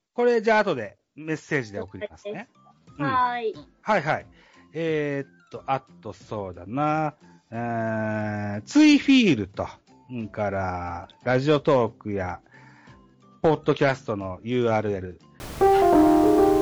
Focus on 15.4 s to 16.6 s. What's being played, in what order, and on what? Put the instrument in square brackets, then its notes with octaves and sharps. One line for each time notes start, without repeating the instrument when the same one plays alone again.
[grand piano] G4
F4
D#4
F4
G#4
G4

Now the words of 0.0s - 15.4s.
これじゃあ後でメッセージで送りますね。うんはーい。はいはい。えー、っと、あとそうだな、えー、ツイフィールと、うんから、ラジオトークや、ポッドキャストの URL、